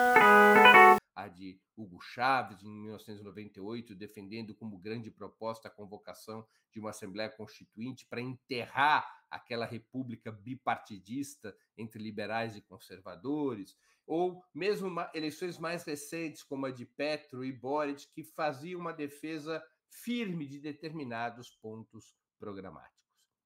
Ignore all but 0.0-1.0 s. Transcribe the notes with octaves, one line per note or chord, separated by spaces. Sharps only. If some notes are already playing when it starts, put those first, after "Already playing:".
Already playing: B3
A4
G#3 G#4 B4
B3 A4
B4
F#4 A4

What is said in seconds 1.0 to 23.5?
A de Hugo Chávez, em 1998, defendendo como grande proposta a convocação de uma Assembleia Constituinte para enterrar aquela república bipartidista entre liberais e conservadores, ou mesmo eleições mais recentes, como a de Petro e Boric, que faziam uma defesa firme de determinados pontos programáticos.